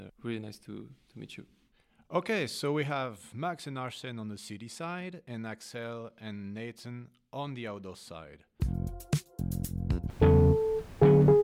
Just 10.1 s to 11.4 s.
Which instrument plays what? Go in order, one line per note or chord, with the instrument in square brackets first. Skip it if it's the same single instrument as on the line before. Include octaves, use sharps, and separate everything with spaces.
[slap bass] E2 C#3 F#3 B3 [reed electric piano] A4
[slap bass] D3 F#3 B3 [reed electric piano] G#4
[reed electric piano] G#4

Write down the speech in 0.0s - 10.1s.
uh, really nice to, to meet you. Okay, so we have Max and Arsène on the city side, and Axelle and Nathan on the outdoor side.